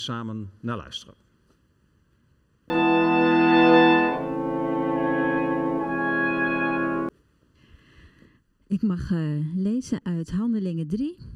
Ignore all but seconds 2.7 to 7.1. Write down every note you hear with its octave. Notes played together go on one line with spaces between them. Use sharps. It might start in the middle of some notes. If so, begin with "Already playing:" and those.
Already playing: E3 G#3 B3 A5
C#3 E3 A3 C4
G#5
C3 E3 G#3 C#4 G#5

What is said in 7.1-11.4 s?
Ik mag eh, lezen uit Handelingen 3,